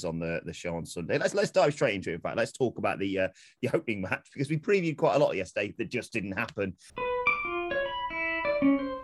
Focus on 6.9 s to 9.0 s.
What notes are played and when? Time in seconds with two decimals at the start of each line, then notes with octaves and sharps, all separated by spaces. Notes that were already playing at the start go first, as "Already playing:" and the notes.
6.98 B4
7.27 D6
7.45 F4
7.71 C#5
7.86 B5
8.10 E4
8.45 D5
8.62 C#4
8.79 C5